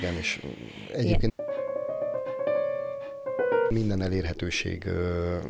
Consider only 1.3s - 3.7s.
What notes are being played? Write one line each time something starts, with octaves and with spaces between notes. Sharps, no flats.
D5
C#5
C5
C#5
D5
D#5
D5
C5
C5
C#5
D5
C#5
C5
B4
A#4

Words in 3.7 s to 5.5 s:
minden elérhetőség,